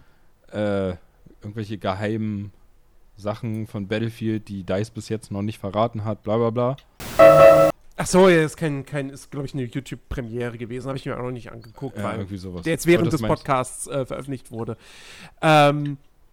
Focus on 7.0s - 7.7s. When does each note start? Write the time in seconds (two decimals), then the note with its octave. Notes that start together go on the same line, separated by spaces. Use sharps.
7.19 D#3 C#5 E5
7.39 C#5 E5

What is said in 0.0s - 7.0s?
äh, irgendwelche geheimen Sachen von Battlefield, die DICE bis jetzt noch nicht verraten hat, bla bla bla.